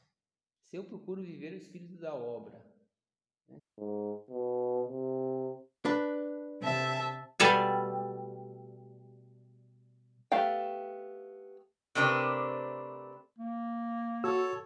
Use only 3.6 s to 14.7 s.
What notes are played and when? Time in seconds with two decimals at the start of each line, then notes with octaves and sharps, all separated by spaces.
3.78 G#2
4.30 B2
4.89 C3
5.85 D4 B4
6.61 C3 E5 A5
7.40 B2 G3 A3 A4 D5 G#5
10.32 A3 B3 G4 F5 G5
11.95 C3 A3 C4 D4 A#4 B4
13.39 A#3
14.24 F#4 A4 C#5 E6